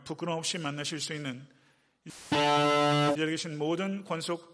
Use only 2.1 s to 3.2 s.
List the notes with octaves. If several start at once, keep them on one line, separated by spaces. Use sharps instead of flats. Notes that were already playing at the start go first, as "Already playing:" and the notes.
D4 A4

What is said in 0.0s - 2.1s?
부끄럼 없이 만나실 수 있는 이